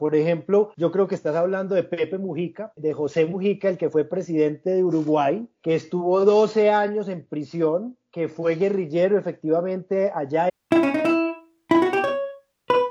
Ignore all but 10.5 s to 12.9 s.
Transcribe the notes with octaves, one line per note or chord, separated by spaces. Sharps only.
E4
C#4
D#4
E4
E4
F#4
G4
C#5
B4